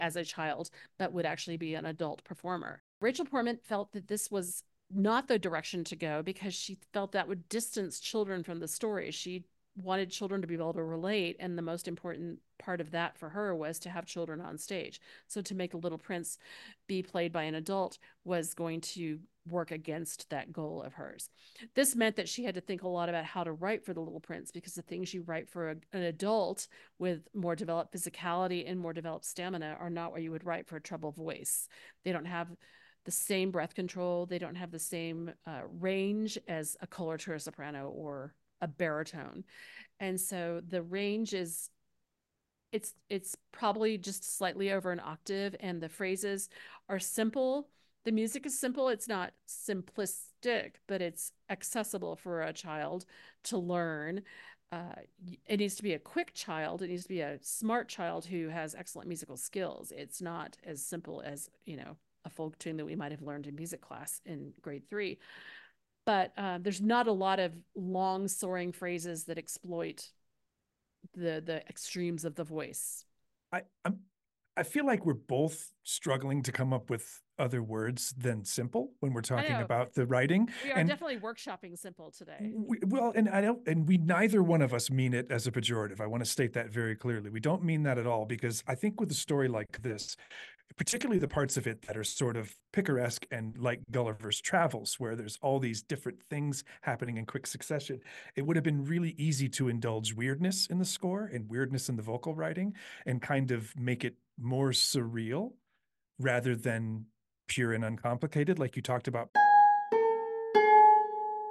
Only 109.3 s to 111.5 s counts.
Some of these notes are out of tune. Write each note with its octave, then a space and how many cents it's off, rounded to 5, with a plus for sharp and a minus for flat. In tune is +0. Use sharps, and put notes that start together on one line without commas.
G#5 -10
A4 +40
G#4 +40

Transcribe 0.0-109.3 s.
as a child, but would actually be an adult performer. Rachel Portman felt that this was not the direction to go because she felt that would distance children from the story. She wanted children to be able to relate and the most important part of that for her was to have children on stage. So to make a little prince be played by an adult was going to work against that goal of hers. This meant that she had to think a lot about how to write for the little prince because the things you write for a, an adult with more developed physicality and more developed stamina are not what you would write for a treble voice. They don't have the same breath control. They don't have the same uh, range as a coloratura soprano or a baritone. And so the range is it's it's probably just slightly over an octave and the phrases are simple. The music is simple. It's not simplistic, but it's accessible for a child to learn. Uh, it needs to be a quick child. It needs to be a smart child who has excellent musical skills. It's not as simple as, you know, a folk tune that we might have learned in music class in grade three but uh, there's not a lot of long soaring phrases that exploit the the extremes of the voice. I I'm, I feel like we're both struggling to come up with other words than simple when we're talking about the writing. We are and definitely workshopping simple today. We, well, and I don't, and we neither one of us mean it as a pejorative. I want to state that very clearly. We don't mean that at all because I think with a story like this, particularly the parts of it that are sort of picaresque and like Gulliver's Travels, where there's all these different things happening in quick succession, it would have been really easy to indulge weirdness in the score and weirdness in the vocal writing and kind of make it more surreal rather than pure and uncomplicated, like you talked about